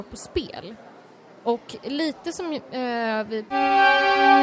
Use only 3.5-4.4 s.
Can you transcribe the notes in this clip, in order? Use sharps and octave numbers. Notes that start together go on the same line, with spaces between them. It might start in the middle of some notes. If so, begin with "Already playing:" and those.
Already playing: C#4 G4
G5